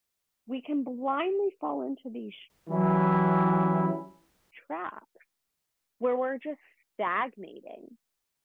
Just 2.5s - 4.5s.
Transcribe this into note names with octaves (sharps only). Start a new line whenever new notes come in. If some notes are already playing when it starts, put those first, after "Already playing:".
E3 F#3 G3 C#4 E4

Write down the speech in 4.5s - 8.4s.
traps where we're just stagnating,